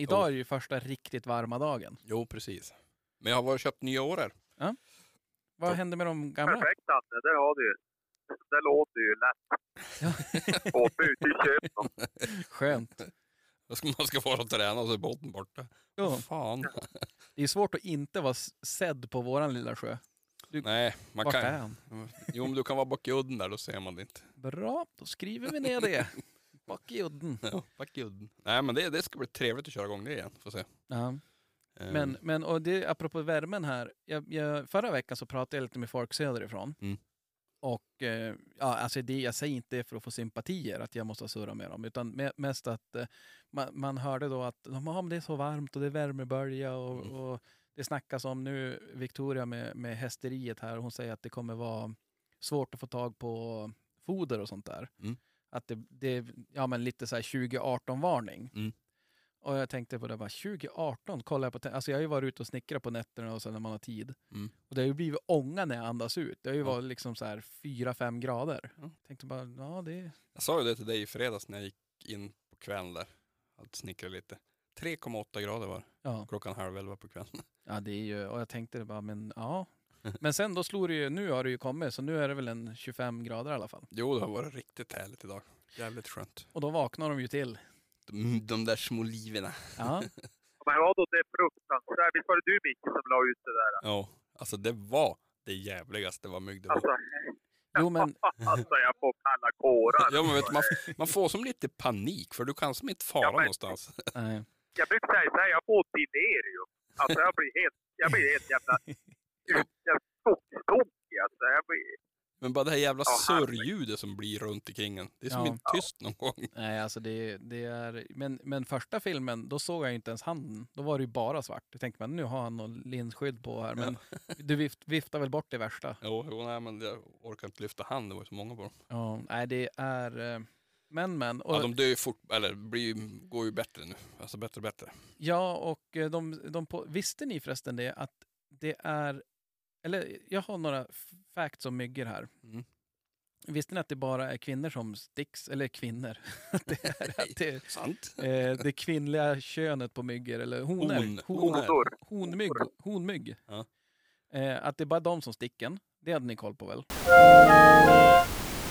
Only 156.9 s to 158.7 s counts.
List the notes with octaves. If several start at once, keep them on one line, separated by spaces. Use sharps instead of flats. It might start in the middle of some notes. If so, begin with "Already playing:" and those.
F2 D#3 A#3 C5 F5
D#5 G#5
C5 F5